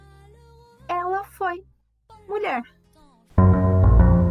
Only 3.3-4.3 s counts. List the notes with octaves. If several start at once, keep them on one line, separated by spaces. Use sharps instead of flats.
F#2
F#2
A#1
F2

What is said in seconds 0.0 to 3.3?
Ela foi mulher.